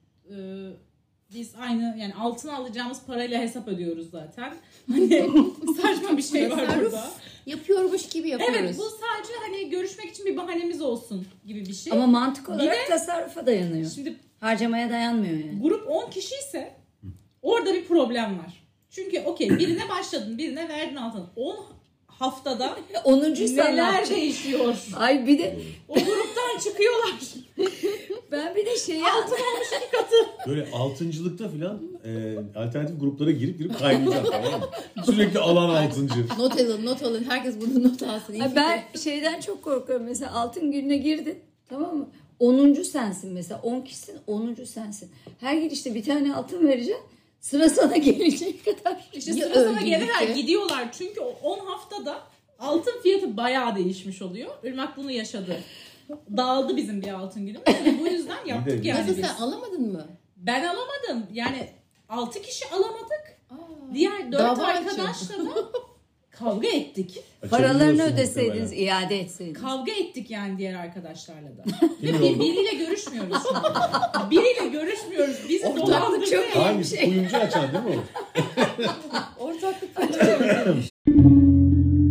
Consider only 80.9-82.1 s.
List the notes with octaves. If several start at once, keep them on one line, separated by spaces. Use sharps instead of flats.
D4
F2 C3 C#4
D4